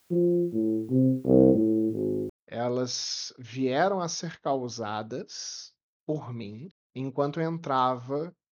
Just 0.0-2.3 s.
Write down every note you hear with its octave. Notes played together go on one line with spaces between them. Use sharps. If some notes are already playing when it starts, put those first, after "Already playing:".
F3
A2
C3
C2
A2
G#1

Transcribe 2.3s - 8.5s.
elas vieram a ser causadas por mim enquanto eu entrava,